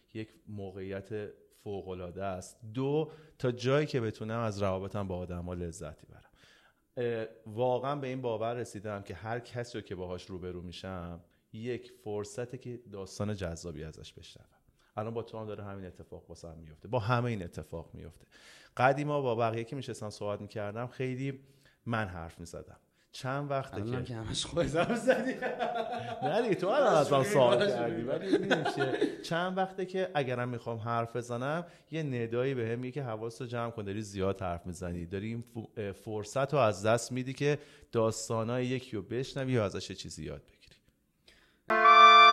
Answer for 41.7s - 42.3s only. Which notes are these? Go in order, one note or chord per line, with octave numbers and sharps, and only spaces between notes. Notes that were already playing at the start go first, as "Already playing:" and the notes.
Already playing: A3 F4
D6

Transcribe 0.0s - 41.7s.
یک موقعیت فوق است. دو تا جایی که بتونم از روابطم با آدما لذتی برم. واقعا به این باور رسیدم که هر کسی رو که باهاش روبرو میشم یک فرصته که داستان جذابی ازش بشنوم. الان با تو هم داره همین اتفاق واسه هم میفته با همه این اتفاق میفته. قدیما با بقیه که میشستم صحبت می‌کردم خیلی من حرف می‌زدم. چند وقته که که همش خودت زدی. نه تو الان ازم سوال کردی ولی چند وقته که اگرم می‌خوام حرف بزنم یه ندایی به هم که حواس رو جمع کن داری زیاد حرف می‌زنی داری این فرصت رو از دست میدی که داستانای یکی رو بشنوی یا ازش چیزی یاد بگیری.